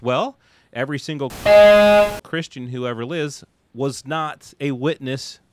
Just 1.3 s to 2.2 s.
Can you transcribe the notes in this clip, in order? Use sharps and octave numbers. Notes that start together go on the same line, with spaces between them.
G#4 D#5